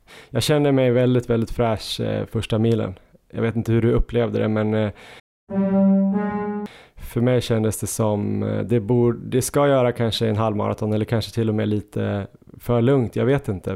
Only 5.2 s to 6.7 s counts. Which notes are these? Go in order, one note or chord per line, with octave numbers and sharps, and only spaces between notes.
G3
G#3